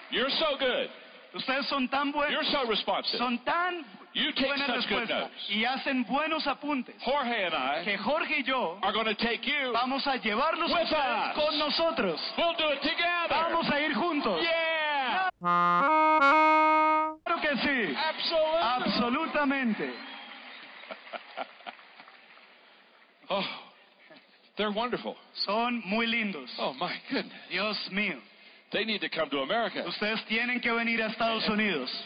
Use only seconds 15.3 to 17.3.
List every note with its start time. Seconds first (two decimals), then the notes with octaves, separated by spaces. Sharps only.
15.44 F3
15.81 C#4
15.88 D#4
16.20 C#4
16.32 D#4